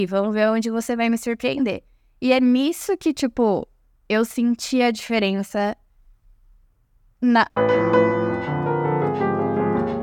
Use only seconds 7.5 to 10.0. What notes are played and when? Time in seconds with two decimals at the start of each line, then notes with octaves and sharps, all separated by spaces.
7.56 A1 B4
7.69 B4
7.75 A2 F3
7.92 A1 B4
8.11 A2 F3
8.29 F2
8.47 D3 F3
8.65 F2 A#4
8.83 D3 F3 A4
9.02 G#1 G#4
9.20 G#2 F3 G#3 G4
9.38 G#1 G#4
9.56 G#2 F3 G#3 G#4
9.75 D#2